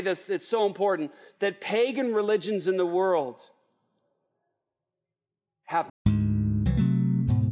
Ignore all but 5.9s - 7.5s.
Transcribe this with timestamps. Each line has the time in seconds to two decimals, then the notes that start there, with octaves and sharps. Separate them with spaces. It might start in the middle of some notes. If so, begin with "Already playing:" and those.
6.06 D2 G#2
6.65 C2 E3 F#3
6.77 C3 F#3 A3
7.26 D2 G#2 B2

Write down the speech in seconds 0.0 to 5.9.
this, it's so important that pagan religions in the world have